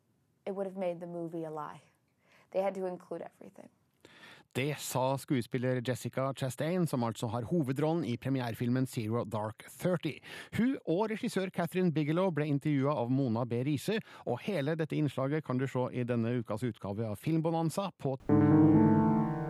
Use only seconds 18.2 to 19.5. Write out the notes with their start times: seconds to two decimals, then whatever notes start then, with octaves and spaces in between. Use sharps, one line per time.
18.29 G#2 D3
18.41 D3
18.51 G#2 D#3
18.62 E3
18.74 A3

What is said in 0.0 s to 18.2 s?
it would have made the movie a lie. They had to include everything. Det sa skuespiller Jessica Chastain, som altså har hovedrollen i premierefilmen Zero Dark Thirty. Hun og regissør Catherine Bigelow ble intervjua av Mona B. Riise, og hele dette innslaget kan du se i denne ukas utgave av Filmbonanza på